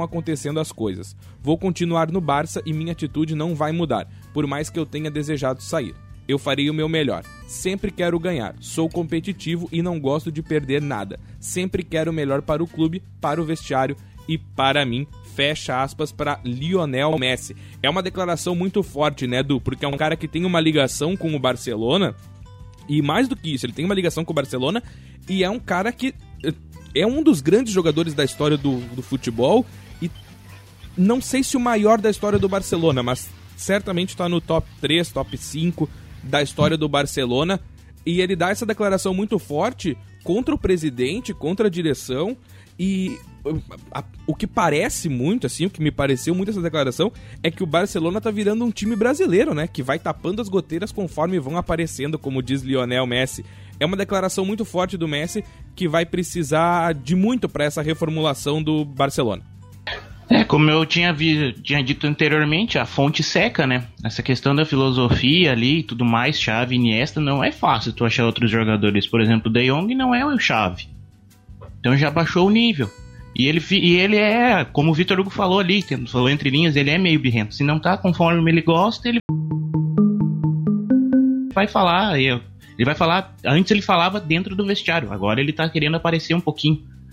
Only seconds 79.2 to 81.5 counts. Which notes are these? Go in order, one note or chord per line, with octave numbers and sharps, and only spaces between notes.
D#3
D#3
D#3
G#3
D#3
D#3
G#3
C4
C4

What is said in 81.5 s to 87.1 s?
vai falar. Ele vai falar. Antes ele falava dentro do vestiário, agora ele tá querendo aparecer um pouquinho.